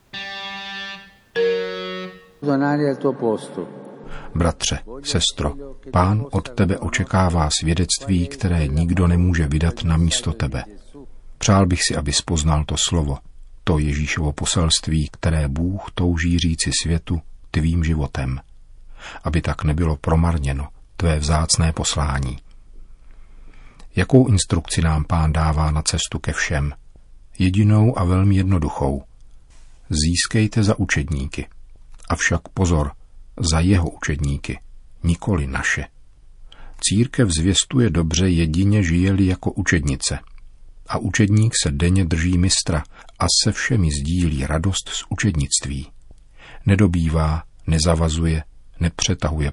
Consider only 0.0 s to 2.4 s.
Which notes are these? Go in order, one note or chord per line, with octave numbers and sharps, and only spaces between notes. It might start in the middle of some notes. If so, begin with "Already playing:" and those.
G3
F#3 A#4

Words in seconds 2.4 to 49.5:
donare al tuo posto. Bratře, sestro, pán od tebe očekává svědectví, které nikdo nemůže vydat na místo tebe. Přál bych si, aby spoznal to slovo, to Ježíšovo poselství, které Bůh touží říci světu tvým životem, aby tak nebylo promarněno tvé vzácné poslání. Jakou instrukci nám pán dává na cestu ke všem? Jedinou a velmi jednoduchou. Získejte za učedníky. Avšak pozor, za jeho učedníky, nikoli naše. Církev zvěstuje dobře jedině žijeli jako učednice– a učedník se denně drží mistra a se všemi sdílí radost z učednictví. Nedobývá, nezavazuje, nepřetahuje